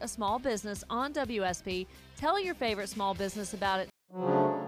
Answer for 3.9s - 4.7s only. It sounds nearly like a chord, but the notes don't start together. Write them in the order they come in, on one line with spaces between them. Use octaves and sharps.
F#3 F3 C#3 D4 A3